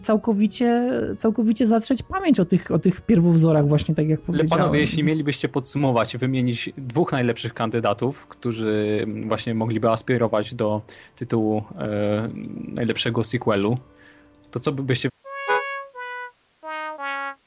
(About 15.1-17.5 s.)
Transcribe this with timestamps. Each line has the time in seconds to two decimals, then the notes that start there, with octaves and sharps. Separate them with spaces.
15.26 C#5
15.49 G#4 B4
15.95 B4
16.63 D#4
16.98 C#4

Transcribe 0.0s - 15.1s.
całkowicie, całkowicie zatrzeć pamięć o tych, o tych pierwowzorach, właśnie tak jak powiedziałem. Ale panowie, jeśli mielibyście podsumować, wymienić dwóch najlepszych kandydatów, którzy właśnie mogliby aspirować do tytułu e, najlepszego sequelu, to co byście